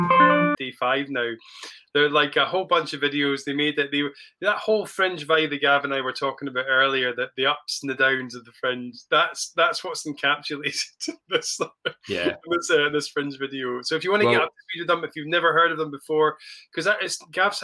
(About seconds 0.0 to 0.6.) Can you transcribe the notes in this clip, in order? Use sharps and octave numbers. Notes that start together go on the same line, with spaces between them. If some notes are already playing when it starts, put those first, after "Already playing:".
Already playing: F3
C5
D4
D5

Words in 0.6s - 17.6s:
day five now. They're like a whole bunch of videos. They made that they that whole fringe vibe that Gav and I were talking about earlier, that the ups and the downs of the fringe. That's that's what's encapsulated this yeah this uh, this fringe video. So if you want to well, get up to speed with them, if you've never heard of them before, because that is Gav's,